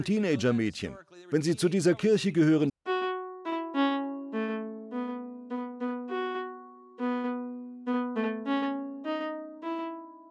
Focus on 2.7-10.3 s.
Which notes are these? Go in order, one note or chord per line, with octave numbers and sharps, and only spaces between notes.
F#4
E4
C#4
A3
B3
B3
B3
F#4
B3
B3
A3
C#4
D#4
E4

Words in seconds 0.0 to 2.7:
Teenager-Mädchen. Wenn Sie zu dieser Kirche gehören,